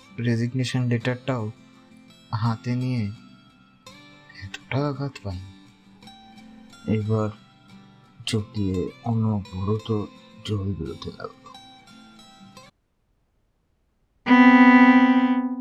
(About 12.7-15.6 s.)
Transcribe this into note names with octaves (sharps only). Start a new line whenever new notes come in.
B3 C4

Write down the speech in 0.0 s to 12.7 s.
রেজিগনেশন লেটারটাও হাতে নিয়ে এতটা আঘাত পাই এবার চোখ দিয়ে অন্য বড় তো জল বেরোতে লাগল।